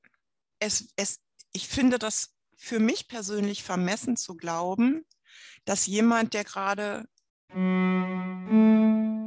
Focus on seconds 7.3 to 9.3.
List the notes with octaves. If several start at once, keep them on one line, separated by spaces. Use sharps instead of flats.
F#3
A3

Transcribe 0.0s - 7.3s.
es, es, ich finde das für mich persönlich vermessen zu glauben, dass jemand, der gerade